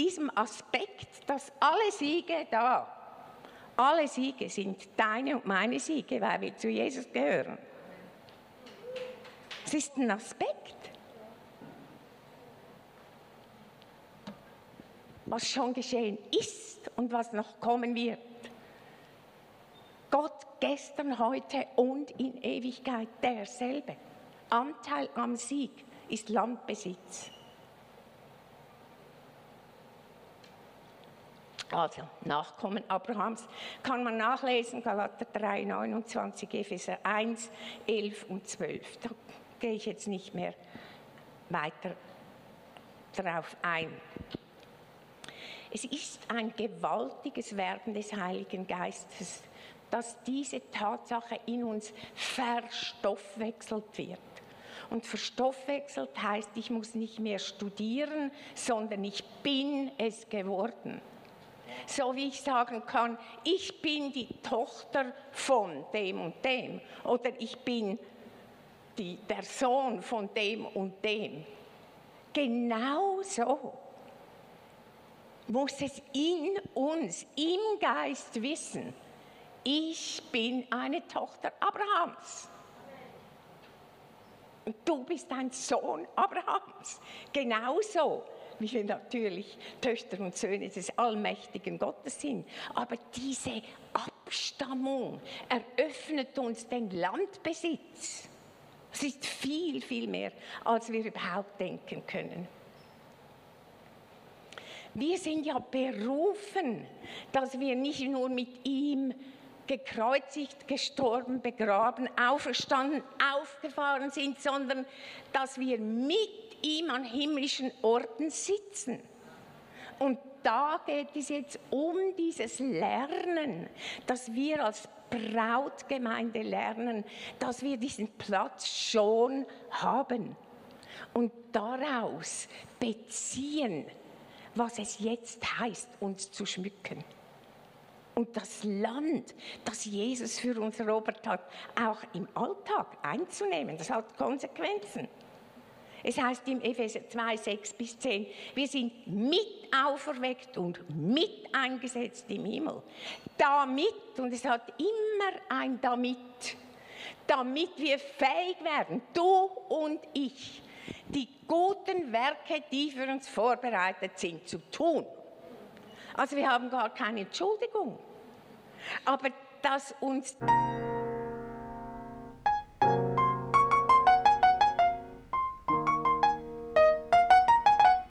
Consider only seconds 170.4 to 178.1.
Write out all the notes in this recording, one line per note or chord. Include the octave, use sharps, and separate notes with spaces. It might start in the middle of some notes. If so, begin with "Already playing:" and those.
Already playing: C3 D#3 A#3
A#5
G#5
C3 F#3 A#3 G#5
C6
C#6
C#6
C6
F#5
G#5
F#5
G#5
F5
C6
D#3 A#3 C6
C#6
C6
G#5
D#5
F5
F#5
A#5
G#5
G#5
F#5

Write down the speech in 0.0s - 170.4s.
diesem Aspekt, dass alle Siege da alle Siege sind deine und meine Siege, weil wir zu Jesus gehören. Es ist ein Aspekt. Was schon geschehen ist und was noch kommen wird. Gott gestern, heute und in Ewigkeit derselbe. Anteil am Sieg ist Landbesitz. Also Nachkommen Abrahams kann man nachlesen, Galater 3, 29, Epheser 1, 11 und 12. Da gehe ich jetzt nicht mehr weiter darauf ein. Es ist ein gewaltiges Werben des Heiligen Geistes, dass diese Tatsache in uns verstoffwechselt wird. Und verstoffwechselt heißt, ich muss nicht mehr studieren, sondern ich bin es geworden. So wie ich sagen kann, ich bin die Tochter von dem und dem oder ich bin die, der Sohn von dem und dem. Genau so muss es in uns, im Geist wissen, ich bin eine Tochter Abrahams. Du bist ein Sohn Abrahams. Genauso wie wir natürlich Töchter und Söhne des allmächtigen Gottes sind. Aber diese Abstammung eröffnet uns den Landbesitz. Es ist viel, viel mehr, als wir überhaupt denken können. Wir sind ja berufen, dass wir nicht nur mit ihm gekreuzigt, gestorben, begraben, auferstanden, aufgefahren sind, sondern dass wir mit ihm an himmlischen Orten sitzen. Und da geht es jetzt um dieses Lernen, dass wir als Brautgemeinde lernen, dass wir diesen Platz schon haben und daraus beziehen, was es jetzt heißt, uns zu schmücken. Und das Land, das Jesus für uns erobert hat, auch im Alltag einzunehmen, das hat Konsequenzen. Es heißt im Epheser 2, 6 bis 10, wir sind mit auferweckt und mit eingesetzt im Himmel. Damit, und es hat immer ein damit, damit wir fähig werden, du und ich, die guten Werke, die für uns vorbereitet sind, zu tun. Also wir haben gar keine Entschuldigung. Aber dass uns